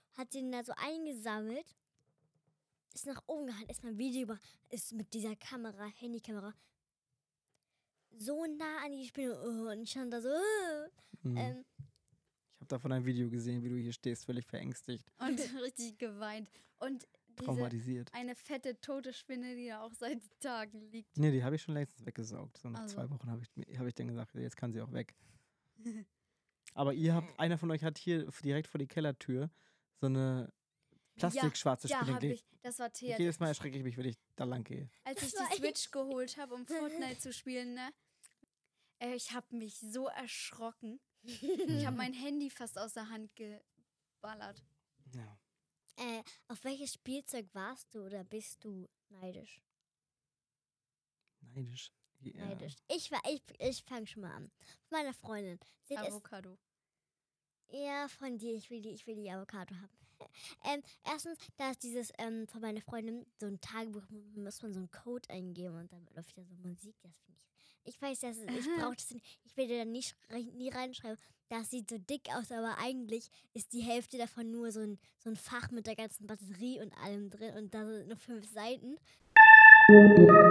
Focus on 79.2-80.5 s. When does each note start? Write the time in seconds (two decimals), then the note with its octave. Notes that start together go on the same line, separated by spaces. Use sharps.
79.36 A5
79.89 G#3
80.17 F3
80.29 D#5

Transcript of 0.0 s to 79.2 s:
Hat sie den da so eingesammelt, ist nach oben gehalten, ist mein Video über, ist mit dieser Kamera, Handykamera, so nah an die Spinne. Oh, und ich stand da so. Mhm. ähm, ich habe davon ein Video gesehen, wie du hier stehst, völlig verängstigt, Und richtig geweint. Und diese traumatisiert. eine fette tote Spinne, die da auch seit Tagen liegt. Nee, die habe ich schon längst weggesaugt. So nach Also. zwei Wochen habe ich, hab ich dann gesagt, jetzt kann sie auch weg. Aber ihr habt, einer von euch hat hier direkt vor die Kellertür so eine plastikschwarze Ja, Spinne. hab die- ich. Das war Thea. Jedes Mal erschrecke ich mich, wenn ich da lang gehe. Als ich die Switch geholt habe, um Fortnite zu spielen, ne? Äh, ich habe mich so erschrocken. Ich habe mein Handy fast aus der Hand geballert. Ja. äh, auf welches Spielzeug warst du oder bist du neidisch? Neidisch. Ja. Neidisch. Ich war, ich, ich fange schon mal an. Von meiner Freundin. Sie Avocado. Ja, von dir. Ich will die, ich will die Avocado haben. ähm, erstens, da ist dieses ähm, von meiner Freundin so ein Tagebuch, mu- muss man so einen Code eingeben und dann läuft ja so Musik. Das finde ich. Ich weiß, dass es- ich brauche das nicht. Ich will da nie, nie reinschreiben. Das sieht so dick aus, aber eigentlich ist die Hälfte davon nur so ein, so ein Fach mit der ganzen Batterie und allem drin und da sind nur fünf Seiten.